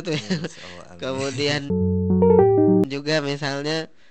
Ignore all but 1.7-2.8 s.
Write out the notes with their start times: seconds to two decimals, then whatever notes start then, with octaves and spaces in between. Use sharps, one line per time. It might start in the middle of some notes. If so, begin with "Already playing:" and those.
Already playing: F#2 F#3 A4
1.81 F#2
2.10 F#3
2.22 A#4
2.30 A4
2.39 A2 G4
2.58 D#4
2.68 F#3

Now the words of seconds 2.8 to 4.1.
juga misalnya